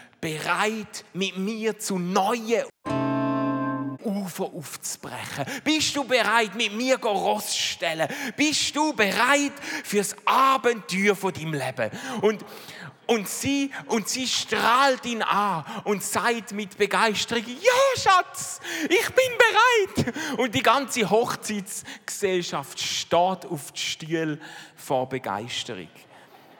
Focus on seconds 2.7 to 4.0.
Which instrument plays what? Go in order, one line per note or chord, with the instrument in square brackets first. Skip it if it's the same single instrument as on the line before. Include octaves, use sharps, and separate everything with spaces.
[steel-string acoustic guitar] C3 D#4 [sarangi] A3 [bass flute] C#4 [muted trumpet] C5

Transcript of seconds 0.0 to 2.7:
bereit, mit mir zu neuen